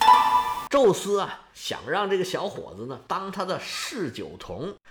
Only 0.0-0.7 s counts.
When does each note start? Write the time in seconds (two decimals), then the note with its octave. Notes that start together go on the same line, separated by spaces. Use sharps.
0.01 A5
0.07 B5
0.13 D6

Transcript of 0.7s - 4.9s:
宙斯啊，想让这个小伙子呢当他的侍酒童。